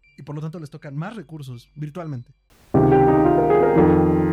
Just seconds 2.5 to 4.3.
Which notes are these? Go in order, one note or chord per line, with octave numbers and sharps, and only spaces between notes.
C#2 C3 D#3 G4
G4
D#4
F4
A#4
G#4
A#4
F2 D#3